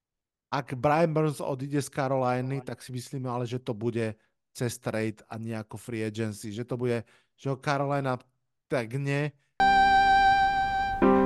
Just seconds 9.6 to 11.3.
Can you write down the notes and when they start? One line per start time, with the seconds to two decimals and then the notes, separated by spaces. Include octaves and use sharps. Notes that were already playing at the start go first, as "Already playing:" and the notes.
Already playing: G3 C4 G5
11.02 G3 C4 G4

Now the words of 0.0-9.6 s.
ak Brian Burns odíde z Caroliny, tak si myslíme ale, že to bude cez trade a nejako free agency. Že to bude, že ho Carolina tagne